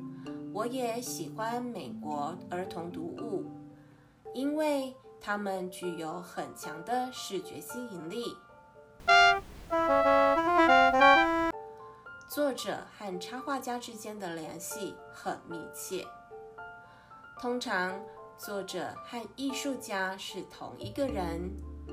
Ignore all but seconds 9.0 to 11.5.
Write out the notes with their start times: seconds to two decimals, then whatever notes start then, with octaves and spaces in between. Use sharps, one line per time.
9.08 G4 F5
9.72 E4 E5
9.88 C#4
10.04 C#4
10.36 E4
10.47 F4
10.57 E4
10.68 C4 F5
10.93 C4
11.00 C#4 G5
11.16 E4